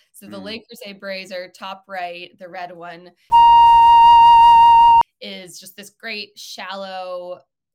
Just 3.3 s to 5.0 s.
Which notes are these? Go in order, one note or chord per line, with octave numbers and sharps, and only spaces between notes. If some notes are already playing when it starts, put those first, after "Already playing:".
A#5